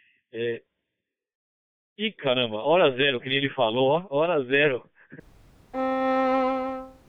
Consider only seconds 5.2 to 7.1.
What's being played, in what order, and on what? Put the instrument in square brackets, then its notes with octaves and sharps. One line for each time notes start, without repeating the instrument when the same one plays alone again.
[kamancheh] C4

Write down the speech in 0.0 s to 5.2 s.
É... Ih, caramba, hora zero, que nem ele falou, ó, hora zero.